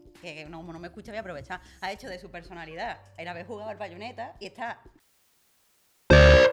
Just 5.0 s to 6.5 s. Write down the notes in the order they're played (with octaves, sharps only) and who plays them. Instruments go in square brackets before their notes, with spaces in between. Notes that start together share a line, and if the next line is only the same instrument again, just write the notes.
[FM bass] D2 [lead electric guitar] C5 D5